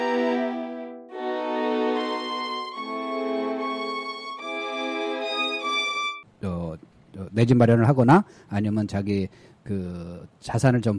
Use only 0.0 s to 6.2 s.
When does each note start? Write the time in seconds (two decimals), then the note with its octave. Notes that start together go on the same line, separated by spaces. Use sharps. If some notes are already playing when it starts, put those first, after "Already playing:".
Already playing: B3 E4 G4 A#5
1.13 B3 D#4 F#4 A4
1.94 C6
2.76 A3 C4 E4 G#4 C#6
3.58 C#6
4.40 C4 E4 G#4 D6
5.21 D#6
5.62 D6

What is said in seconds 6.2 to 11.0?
어, 내집 마련을 하거나 아니면 자기 그 자산을 좀